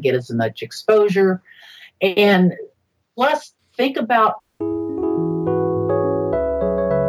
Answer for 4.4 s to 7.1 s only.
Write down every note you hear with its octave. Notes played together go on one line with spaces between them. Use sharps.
G#2 E4 G#4
C#4
F#4
E4 G#4
E3
G#2 F#4 B4
G#2
G#4 C#5
C#4
C#2 B4 E5
F#3 G#4 C#5
C#5
C#3 B4 E5